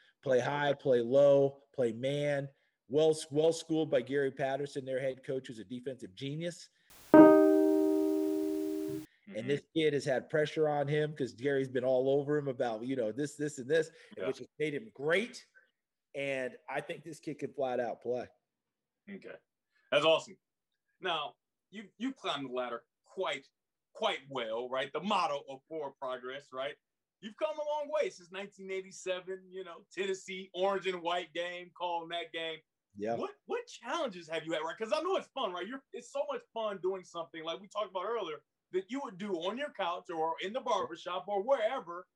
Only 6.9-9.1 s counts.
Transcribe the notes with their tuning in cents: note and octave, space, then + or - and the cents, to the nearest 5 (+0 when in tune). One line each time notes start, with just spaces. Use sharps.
D#4 +0 G4 +0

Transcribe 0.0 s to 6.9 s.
play high, play low, play man. Well, well schooled by Gary Patterson, their head coach, who's a defensive genius.